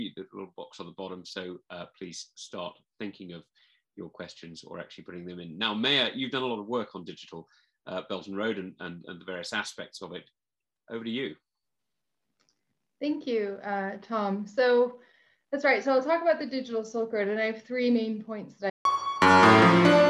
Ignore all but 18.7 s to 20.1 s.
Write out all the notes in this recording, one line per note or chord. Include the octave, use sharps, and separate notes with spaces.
C#6
F#2
A2
F3
D4